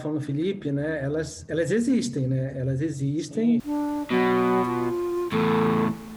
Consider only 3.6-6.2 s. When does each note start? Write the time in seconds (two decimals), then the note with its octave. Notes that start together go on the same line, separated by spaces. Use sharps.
3.65 D4
4.11 B2 F#3
4.66 F4
5.32 E2 A2 A4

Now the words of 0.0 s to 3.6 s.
falando o Felipe, né, elas, elas existem, né? Elas existem.